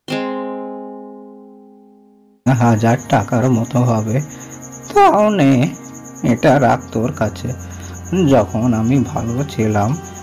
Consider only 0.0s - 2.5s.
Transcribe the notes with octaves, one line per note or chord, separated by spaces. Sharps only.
G#3 C4 C6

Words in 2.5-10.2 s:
হাজার টাকার মতো হবে। তাও নে এটা রাখ তোর কাছে। যখন আমি ভালো ছিলাম,